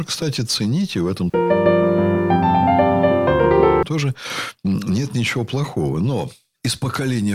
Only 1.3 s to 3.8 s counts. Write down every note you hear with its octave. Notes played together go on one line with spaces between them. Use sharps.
F3 A#4
G2 D5
F3 D5
G2
G2
G2
F2 G5
C3 A5
G5
F2 F5
C3 D5
F2
D5
F3
D2 C5
F3 A#4
G4
D3 A4